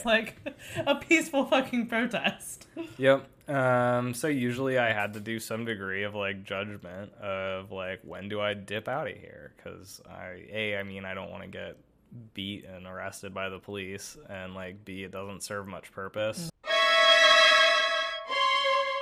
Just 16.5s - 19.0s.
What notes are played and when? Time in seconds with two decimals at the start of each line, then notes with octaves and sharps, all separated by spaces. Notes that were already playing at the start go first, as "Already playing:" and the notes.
16.67 D#5 E5 C#6 E6 G#6 B6
18.29 C#5 C6